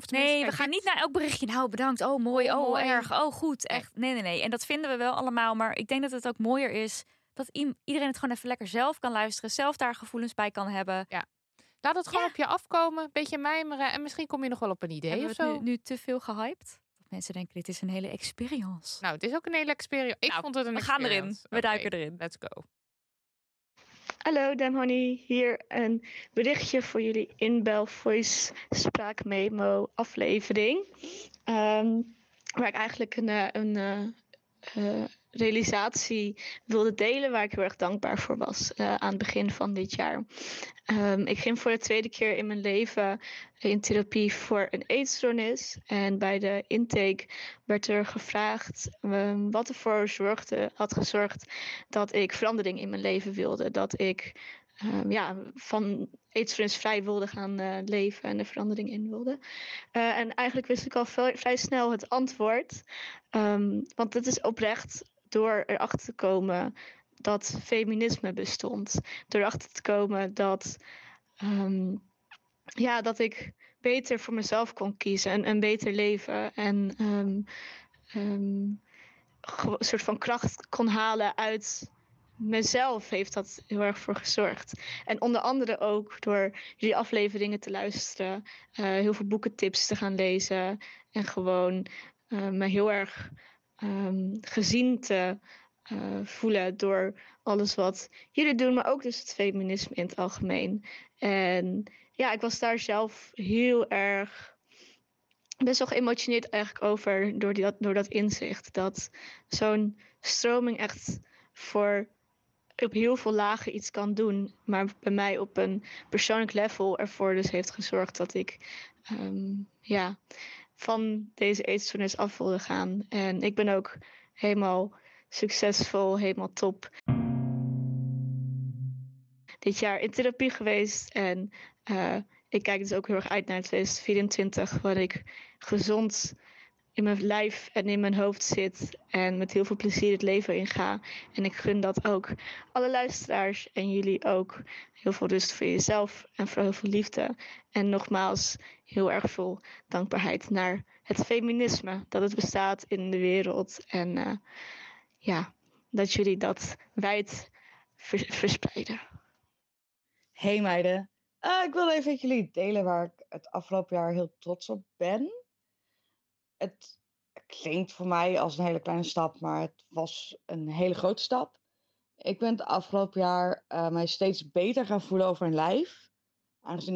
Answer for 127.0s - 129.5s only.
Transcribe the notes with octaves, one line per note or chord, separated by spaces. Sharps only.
C3 A#3